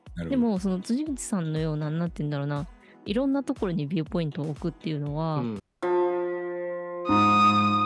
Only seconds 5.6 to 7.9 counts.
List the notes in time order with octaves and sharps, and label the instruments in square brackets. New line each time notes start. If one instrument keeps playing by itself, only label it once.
[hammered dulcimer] F3
[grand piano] G#2 [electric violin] D#6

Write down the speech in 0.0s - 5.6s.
でもその辻口さんのようななんて言うんだろうないろんなところにビューポイントを置くっていうのは、うん。